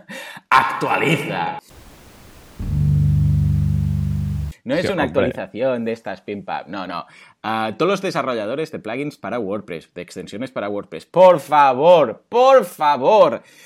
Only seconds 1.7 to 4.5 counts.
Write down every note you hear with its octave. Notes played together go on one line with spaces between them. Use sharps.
D2 G2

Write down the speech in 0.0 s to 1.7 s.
actualiza.